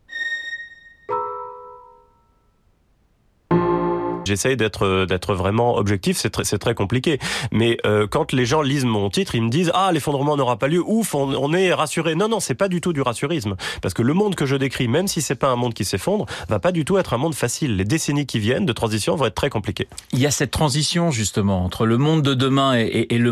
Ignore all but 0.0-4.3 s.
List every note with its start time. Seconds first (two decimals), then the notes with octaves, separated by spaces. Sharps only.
0.11 A#6
1.09 G#4 B4 A#5 B5 E6
3.51 A#1 F3 C6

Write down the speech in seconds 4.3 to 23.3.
J'essaye d'être euh, d'être vraiment objectif. C'est très c'est très compliqué. Mais quand les gens lisent mon titre, ils me disent ah l'effondrement n'aura pas lieu. Ouf, on, on est rassuré. Non non, c'est pas du tout du rassurisme parce que le monde que je décris, même si c'est pas un monde qui s'effondre, va pas du tout être un monde facile. Les décennies qui viennent de transition vont être très compliquées. Il y a cette transition justement entre le monde de demain et, et, et le